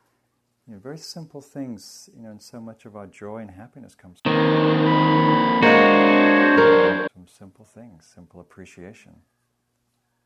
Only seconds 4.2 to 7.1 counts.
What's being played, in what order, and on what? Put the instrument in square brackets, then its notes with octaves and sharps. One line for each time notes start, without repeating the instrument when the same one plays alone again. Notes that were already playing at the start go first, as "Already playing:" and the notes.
[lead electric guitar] D#3 [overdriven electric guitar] A#3 C4
[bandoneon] B5
[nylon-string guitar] G#3 A#3 [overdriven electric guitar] D4 D#5 [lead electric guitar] F#4 [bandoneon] C5 C#5
[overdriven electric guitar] F#2 D4 [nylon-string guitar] A#4